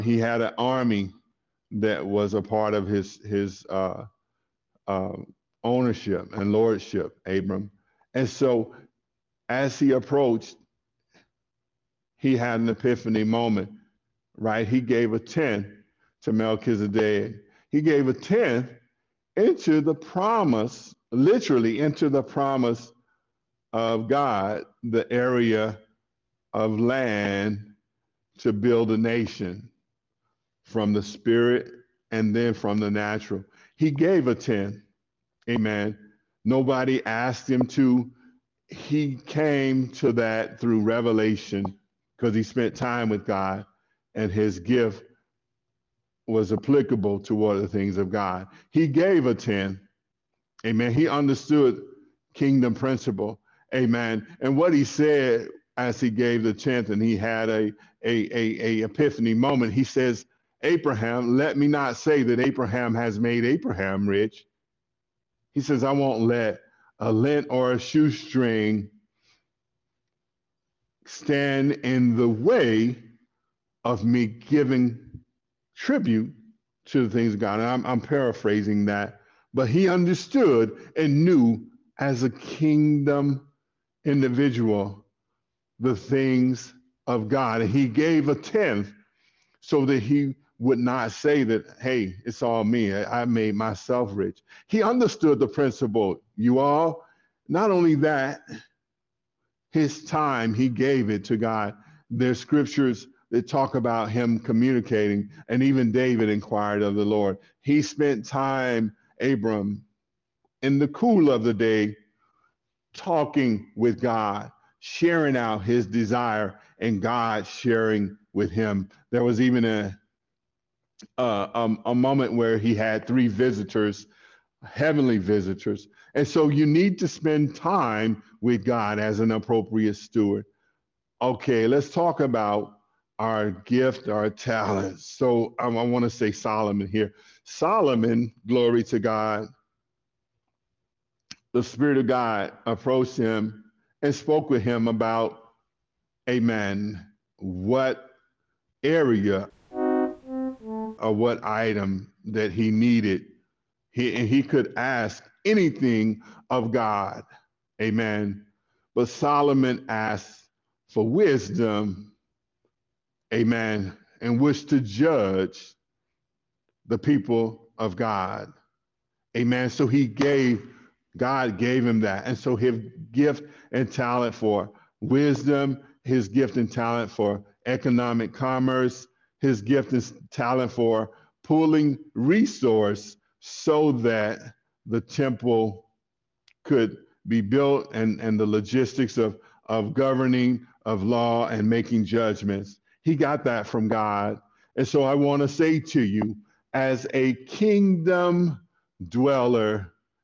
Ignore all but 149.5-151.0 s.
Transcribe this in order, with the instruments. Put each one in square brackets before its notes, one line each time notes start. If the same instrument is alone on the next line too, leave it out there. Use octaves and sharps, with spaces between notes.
[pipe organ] C4 D#4 F#4
C4
A3